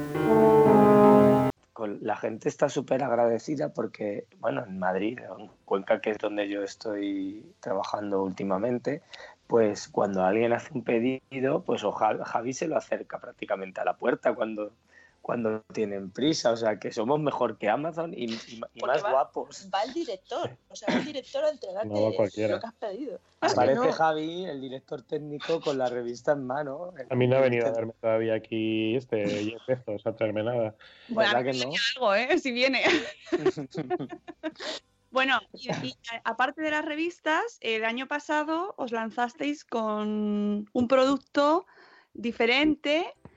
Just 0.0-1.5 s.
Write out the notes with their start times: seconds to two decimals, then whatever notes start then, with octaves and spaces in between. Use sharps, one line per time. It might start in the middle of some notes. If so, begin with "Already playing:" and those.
Already playing: D3
0.15 D#3
0.27 A3
0.39 D3
0.65 C3 G#3
1.03 C3